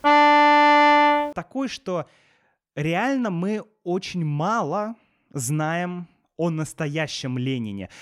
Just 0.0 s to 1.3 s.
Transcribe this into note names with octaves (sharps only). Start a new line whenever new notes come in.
D4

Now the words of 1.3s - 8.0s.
такой, что реально мы очень мало знаем о настоящем Ленине,